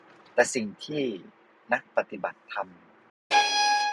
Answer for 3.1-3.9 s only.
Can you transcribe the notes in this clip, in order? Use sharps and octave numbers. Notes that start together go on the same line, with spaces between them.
G#5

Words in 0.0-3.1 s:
แต่สิ่งที่นักปฏิบัติธรรม